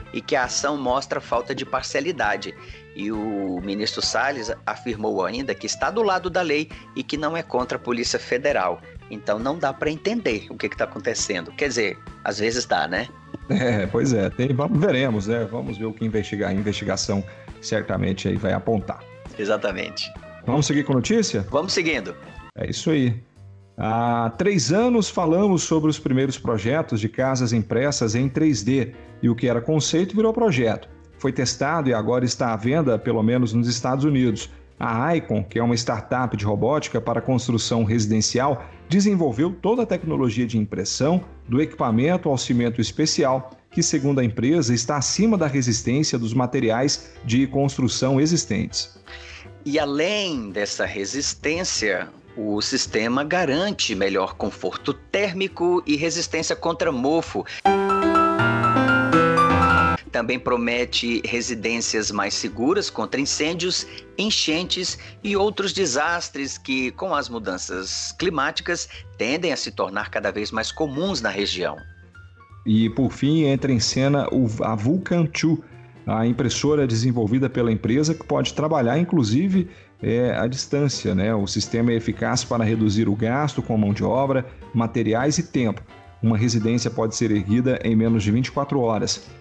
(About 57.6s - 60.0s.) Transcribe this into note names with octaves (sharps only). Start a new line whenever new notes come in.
G3 G5
E6
E4
E6
A#2 F6
E6
C4
F6
E3 E6
D6
F2
E6
F6
E6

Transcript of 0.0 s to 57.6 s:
e que a ação mostra falta de parcialidade. E o ministro Salles afirmou ainda que está do lado da lei e que não é contra a Polícia Federal. Então não dá para entender o que está acontecendo. Quer dizer, às vezes dá, né? É, pois é. Tem, vamos, veremos, né? Vamos ver o que investigar. A investigação certamente aí vai apontar. Exatamente. Vamos seguir com a notícia? Vamos seguindo. É isso aí. Há três anos falamos sobre os primeiros projetos de casas impressas em 3D e o que era conceito virou projeto. Foi testado e agora está à venda, pelo menos nos Estados Unidos. A Icon, que é uma startup de robótica para construção residencial, desenvolveu toda a tecnologia de impressão, do equipamento ao cimento especial, que, segundo a empresa, está acima da resistência dos materiais de construção existentes. E além dessa resistência, o sistema garante melhor conforto térmico e resistência contra mofo.